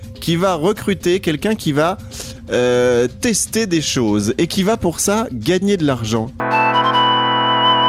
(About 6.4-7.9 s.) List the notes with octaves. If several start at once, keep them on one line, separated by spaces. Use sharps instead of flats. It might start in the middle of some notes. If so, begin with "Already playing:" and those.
Already playing: B2 A3 C4 E4 B4
A5
B5
C6
B5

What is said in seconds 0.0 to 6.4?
qui va recruter quelqu'un qui va euh, tester des choses et qui va pour ça gagner de l'argent.